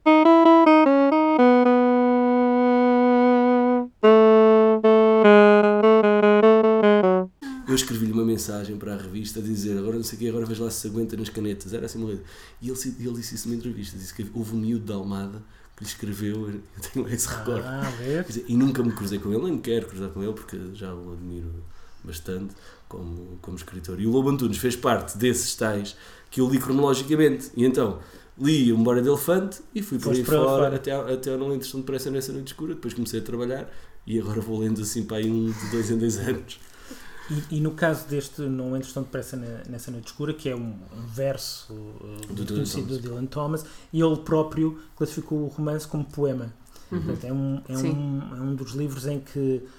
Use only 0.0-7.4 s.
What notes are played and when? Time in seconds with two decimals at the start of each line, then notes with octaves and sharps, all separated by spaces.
0.06 D#4
0.25 E4
0.45 E4
0.66 D#4
0.86 C#4
1.11 D#4
1.38 B3
1.65 B3
4.04 A3
4.84 A3
5.24 G#3
5.63 G#3
5.83 A3
6.03 G#3
6.22 G#3
6.43 A3
6.63 A3
6.82 G#3
7.03 F#3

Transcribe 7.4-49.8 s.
eu escrevi-lhe uma mensagem para a revista a dizer agora não sei o que, agora veja lá se se aguenta nas canetas. Era assim uma coisa. E ele, ele disse isso numa entrevista: disse que houve um miúdo de Almada que lhe escreveu, eu tenho esse recorde. Ah, e nunca me cruzei com ele, nem quero cruzar com ele porque já o admiro bastante como, como escritor. E o Lobo Antunes fez parte desses tais que eu li cronologicamente. E então li o Memória de Elefante e fui por aí fora, fora, até, até eu não de Depressa nessa noite escura. Depois comecei a trabalhar e agora vou lendo assim para aí um de dois em dois anos. E, e, no caso deste Não Entres Tão Depressa Nessa Noite Escura, que é um, um verso uh, do, Dylan do Dylan Thomas, e ele próprio classificou o romance como poema. Uhum. Portanto, é, um, é, um, é um dos livros em que